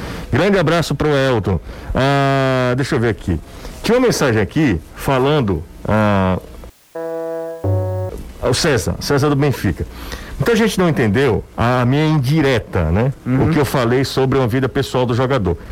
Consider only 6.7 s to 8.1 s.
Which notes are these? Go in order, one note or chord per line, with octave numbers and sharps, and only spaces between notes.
E3
G2 F#3